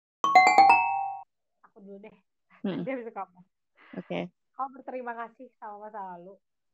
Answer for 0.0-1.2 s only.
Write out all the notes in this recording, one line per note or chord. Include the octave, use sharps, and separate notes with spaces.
C#6
F#5
G#5
G5
A#5